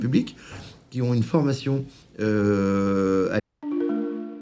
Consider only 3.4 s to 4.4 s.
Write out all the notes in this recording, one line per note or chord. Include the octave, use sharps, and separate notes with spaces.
D4
F4
A#4
A3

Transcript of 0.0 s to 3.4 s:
République, qui ont une formation à